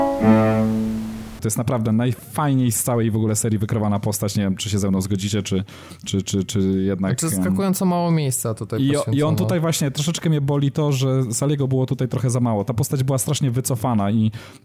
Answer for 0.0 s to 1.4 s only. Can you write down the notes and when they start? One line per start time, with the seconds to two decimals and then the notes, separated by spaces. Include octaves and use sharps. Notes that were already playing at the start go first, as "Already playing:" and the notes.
Already playing: C#4 E4
0.21 A2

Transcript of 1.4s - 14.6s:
To jest naprawdę najfajniej z całej w ogóle serii wykrywana postać. Nie wiem, czy się ze mną zgodzicie, czy, czy, czy, czy jednak... Znaczy skakująco mało miejsca tutaj I, I on tutaj właśnie, troszeczkę mnie boli to, że Saliego było tutaj trochę za mało. Ta postać była strasznie wycofana i